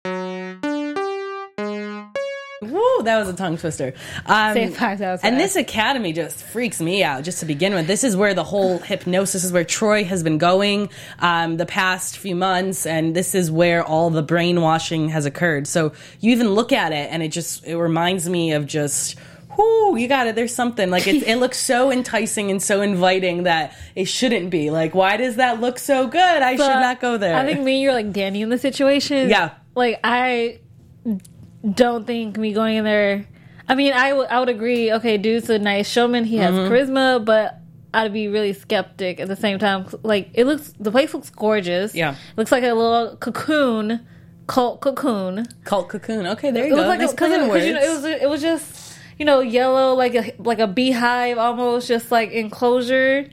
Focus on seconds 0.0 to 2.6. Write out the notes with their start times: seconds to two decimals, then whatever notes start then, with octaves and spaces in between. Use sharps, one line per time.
0.05 F#3
0.63 D4
0.96 G4
1.58 G#3
2.15 C#5